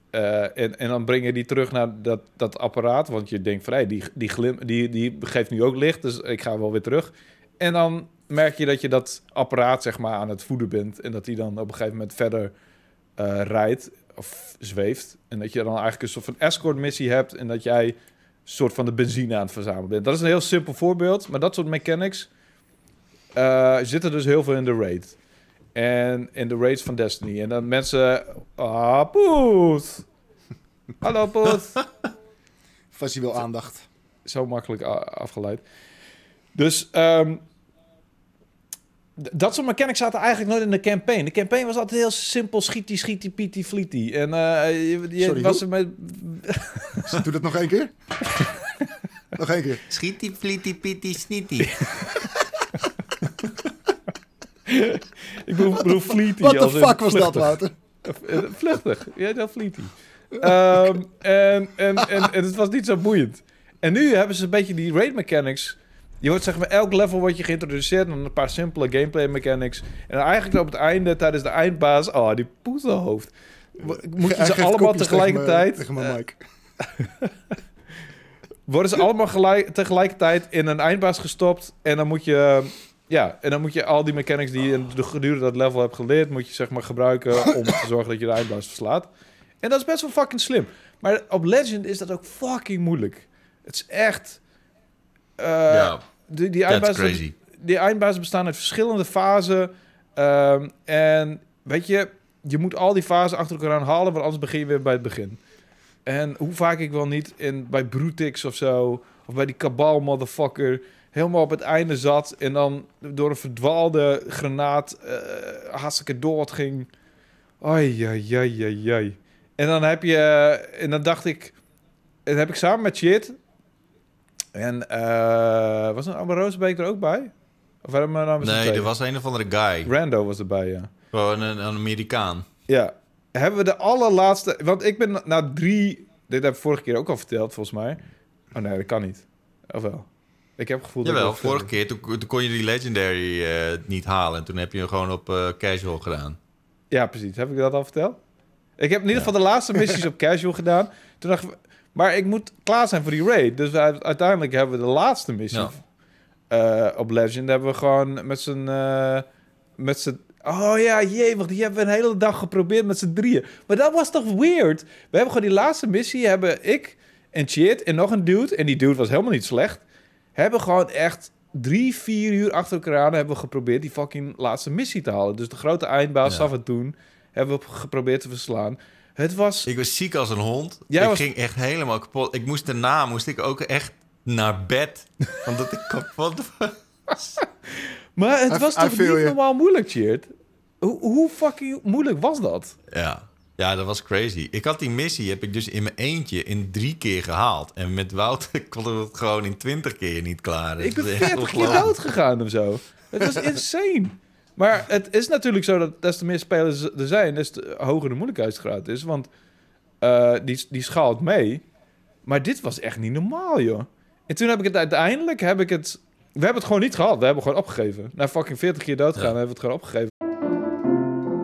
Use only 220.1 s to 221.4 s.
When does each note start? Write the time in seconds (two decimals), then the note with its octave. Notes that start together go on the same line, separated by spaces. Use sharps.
220.21 E4
220.42 F3 D4
220.45 A3
220.63 E4
220.84 C3 F4
221.25 F3 A3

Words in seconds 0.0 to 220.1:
Eh, en, en dan breng je die terug naar dat, dat apparaat. Want je denkt van, hey, die, die, glim, die, die geeft nu ook licht. Dus ik ga wel weer terug. En dan merk je dat je dat apparaat zeg maar aan het voeden bent. En dat die dan op een gegeven moment verder eh, rijdt of zweeft. En dat je dan eigenlijk een soort van escort missie hebt. En dat jij een soort van de benzine aan het verzamelen bent. Dat is een heel simpel voorbeeld. Maar dat soort mechanics eh, zitten dus heel veel in de raid. En in de raids van Destiny. En dan mensen... Ah, Poet! Hallo, Poet! Fassie wil aandacht. zo makkelijk afgeleid. Dus d- dat soort mechanics zaten eigenlijk nooit in de campaign. De campaign was altijd heel simpel, schietie, schietie, pietie, flietie. En eh, je, je Sorry, was er met... Doe dat nog één keer. nog één keer. Schietie, flietie, pietie, snietie. Ik bedoel, bedoel the als in fuck was dat. Wouter? Eh, Vluchtig. Ja, dat fleety. Ehm, en, en, en, en het was niet zo boeiend. En nu hebben ze een beetje die raid mechanics. Je wordt zeg maar, elk level wordt je geïntroduceerd met een paar simpele gameplay mechanics. En eigenlijk op het einde, tijdens de eindbaas, oh, die poezelhoofd. Moet je ze allemaal kopjes tegen tegelijkertijd... mijn- Tegen mijn mic. worden ze allemaal gelijk, tegelijkertijd in een eindbaas gestopt. En dan moet je... Ja, en dan moet je al die mechanics die je in de gedurende dat level hebt geleerd... moet je zeg maar gebruiken om te zorgen dat je de eindbaas verslaat. En dat is best wel fucking slim. Maar op Legend is dat ook fucking moeilijk. Het is echt... eh, ja, die, die, crazy. die eindbazen bestaan uit verschillende fasen. Ehm, en weet je, je moet al die fasen achter elkaar aan halen, want anders begin je weer bij het begin. En hoe vaak ik wel niet in, bij Brutix of zo, of bij die Cabal motherfucker, helemaal op het einde zat en dan door een verdwaalde granaat eh hartstikke dood ging. Ai, ai, ai, ai, ai. En dan heb je, en dan dacht ik, en heb ik samen met Shit, en eh, was een Amber Roosbeek er ook bij? Of hebben we nou met z'n Nee, er was een of andere guy. Rando was erbij, ja. Gewoon een, een Amerikaan. Ja. Hebben we de allerlaatste... Want ik ben na- na drie... Dit heb ik vorige keer ook al verteld, volgens mij. Oh nee, dat kan niet. Of wel? Ik heb het gevoel dat... Jawel, dat vorige keer toen, toen kon je die Legendary eh, niet halen. En toen heb je hem gewoon op eh, casual gedaan. Ja, precies. Heb ik dat al verteld? Ik heb in ieder geval de laatste missies op casual gedaan. Toen dacht ik, maar ik moet klaar zijn voor die raid. Dus uiteindelijk hebben we de laatste missie Ja. eh, op Legend hebben we gewoon met z'n eh, met z'n Oh ja, jee, want die hebben we een hele dag geprobeerd met z'n drieën. Maar dat was toch weird? We hebben gewoon die laatste missie, hebben ik en Chit en nog een dude, en die dude was helemaal niet slecht, hebben gewoon echt drie, vier uur achter elkaar aan hebben we geprobeerd die fucking laatste missie te halen. Dus de grote eindbaas, Ja. Savathun, hebben we geprobeerd te verslaan. Het was... Ik was ziek als een hond. Jij ik was- ging echt helemaal kapot. Ik moest daarna moest ik ook echt naar bed. Omdat ik kapot was. Maar het I- was I toch niet you. normaal moeilijk, Chit? Hoe, hoe fucking moeilijk was dat? Ja. ja, dat was crazy. Ik had die missie, heb ik dus in mijn eentje in drie keer gehaald. En met Wouter kon het gewoon in twintig keer niet klaar. Ik ben Dat is echt 40 keer dood gegaan of zo. Het was insane. Maar het is natuurlijk zo dat des te meer spelers er zijn, des te hoger de moeilijkheidsgraad is. Want eh, die, die schaalt mee. Maar dit was echt niet normaal, joh. En toen heb ik het uiteindelijk, heb ik het... We hebben het gewoon niet gehad. We hebben gewoon opgegeven. Na fucking 40 keer dood gaan, Ja. hebben we het gewoon opgegeven.